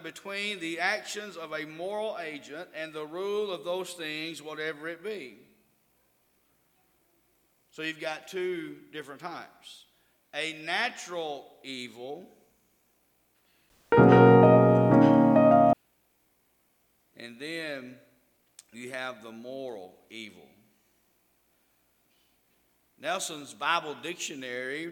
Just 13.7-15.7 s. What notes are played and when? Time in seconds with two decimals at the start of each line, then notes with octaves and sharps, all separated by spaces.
13.92 A#4
13.97 B2 F#3 A#3 C#4 G#4
14.12 A#4
14.28 G#4
14.43 D#5
14.89 D#3 A#3 C#4
15.36 D#5
15.51 F5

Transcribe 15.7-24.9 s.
and then you have the moral evil. Nelson's Bible Dictionary